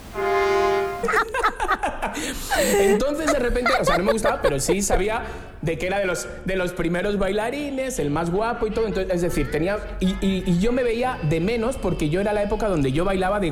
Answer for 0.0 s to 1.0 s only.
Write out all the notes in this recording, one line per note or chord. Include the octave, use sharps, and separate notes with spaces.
G#3 F4 G4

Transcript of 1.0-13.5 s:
Entonces de repente, o sea, no me gustaba, pero sí sabía de que era de los, de los primeros bailarines, el más guapo y todo. Entonces, es decir, tenía. Y yo me veía de menos porque yo era la época donde yo bailaba de